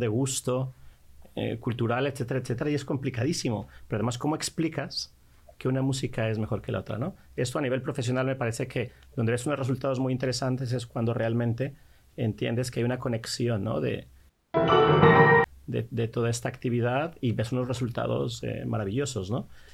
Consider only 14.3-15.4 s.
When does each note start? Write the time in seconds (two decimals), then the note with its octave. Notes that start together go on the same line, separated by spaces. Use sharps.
14.54 F1 E4
14.68 F#4 A4 D6 E6 F#7
14.88 G1
15.02 A#1 F#2 A#4 A5 C6 A#6
15.15 G5 B5
15.29 A#4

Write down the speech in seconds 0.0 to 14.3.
De gusto, eh, cultural, etcétera, etcétera, y es complicadísimo. Pero además, ¿cómo explicas que una música es mejor que la otra, ¿no? Esto a nivel profesional me parece que donde ves unos resultados muy interesantes es cuando realmente entiendes que hay una conexión, ¿no? De,